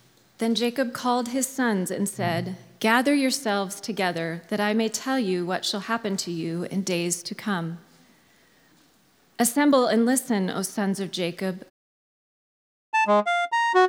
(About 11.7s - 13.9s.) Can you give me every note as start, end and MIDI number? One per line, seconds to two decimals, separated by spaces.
12.94 13.04 81
13.07 13.20 56
13.26 13.45 77
13.52 13.72 82
13.74 13.85 66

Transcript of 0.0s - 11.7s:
Then Jacob called his sons and said, Gather yourselves together, that I may tell you what shall happen to you in days to come. Assemble and listen, O sons of Jacob.